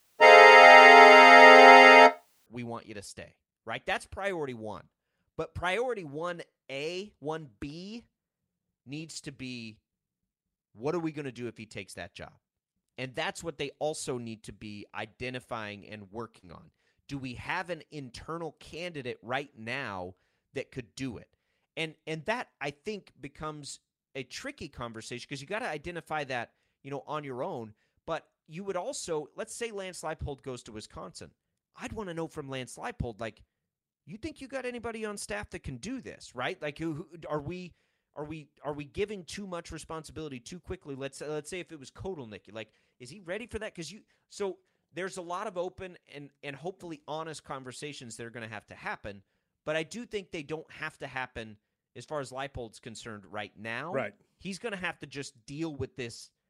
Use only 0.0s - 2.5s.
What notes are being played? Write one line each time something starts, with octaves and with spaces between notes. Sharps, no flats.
C4 G#4 A4 D#5 F5 A#5